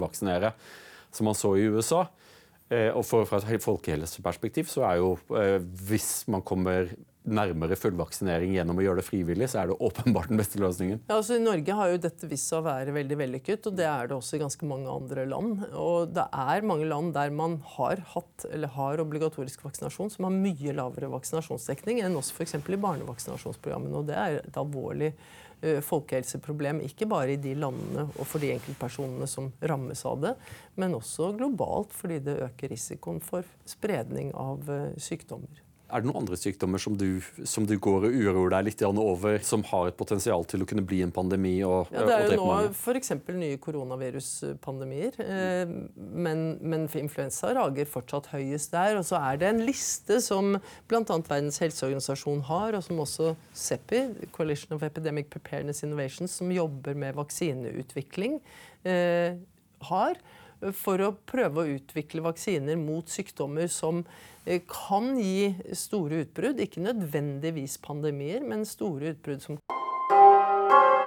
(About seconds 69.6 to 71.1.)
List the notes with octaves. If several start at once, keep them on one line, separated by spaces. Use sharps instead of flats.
C6
G3 D#5
C#4 C5